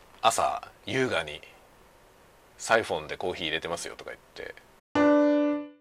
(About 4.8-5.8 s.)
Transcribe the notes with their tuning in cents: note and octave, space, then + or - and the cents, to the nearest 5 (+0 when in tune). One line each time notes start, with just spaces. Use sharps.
D4 +0 B4 +15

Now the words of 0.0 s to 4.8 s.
朝優雅にサイフォンでコーヒー入れてますよとか言って